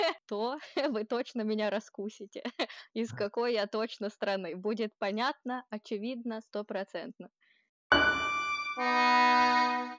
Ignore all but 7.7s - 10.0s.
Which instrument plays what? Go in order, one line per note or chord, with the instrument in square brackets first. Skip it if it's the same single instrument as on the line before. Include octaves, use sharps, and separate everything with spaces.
[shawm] D6 [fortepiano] F#6
[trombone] B3 [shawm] D#4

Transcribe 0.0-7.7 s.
то вы точно меня раскусите, из какой я точно страны. Будет понятно, очевидно, стопроцентно.